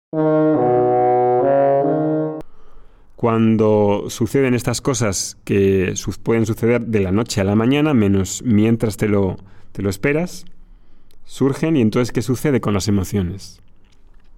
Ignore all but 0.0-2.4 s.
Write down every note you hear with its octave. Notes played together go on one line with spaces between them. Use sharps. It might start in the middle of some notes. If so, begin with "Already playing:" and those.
D#3
B2
C#3
D#3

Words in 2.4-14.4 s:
Cuando suceden estas cosas que pueden suceder de la noche a la mañana, menos mientras te lo, te lo esperas, surgen y entonces ¿qué sucede con las emociones?